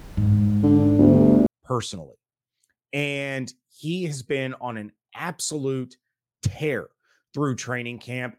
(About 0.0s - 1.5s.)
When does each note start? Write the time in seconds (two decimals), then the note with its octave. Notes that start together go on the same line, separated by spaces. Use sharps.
0.17 G#2
0.63 D3
0.98 G1 D2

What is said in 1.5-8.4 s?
personally. And he has been on an absolute tear through training camp.